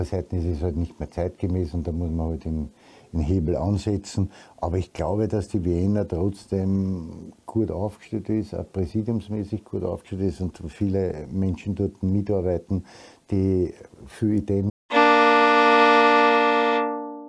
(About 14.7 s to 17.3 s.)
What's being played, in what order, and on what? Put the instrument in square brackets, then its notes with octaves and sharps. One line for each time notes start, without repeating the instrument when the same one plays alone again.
[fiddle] A#3 D4